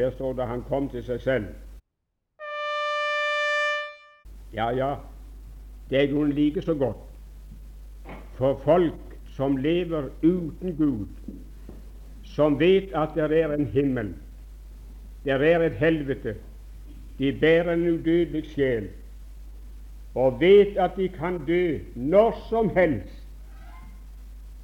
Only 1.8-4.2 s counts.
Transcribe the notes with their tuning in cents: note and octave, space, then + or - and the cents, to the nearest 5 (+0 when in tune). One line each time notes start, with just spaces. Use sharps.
D5 +15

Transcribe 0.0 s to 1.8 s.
Der står det 'han kom til seg selv'.